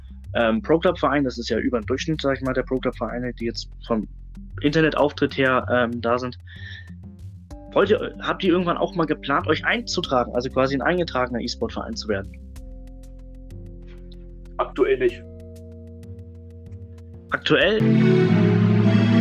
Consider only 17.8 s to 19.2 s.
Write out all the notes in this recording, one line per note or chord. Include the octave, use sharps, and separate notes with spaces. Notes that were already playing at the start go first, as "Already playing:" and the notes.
Already playing: C3 E3 A3
F#4 F#5
A2 F3 G#3
A2 E3 G3 A#3 E4 E5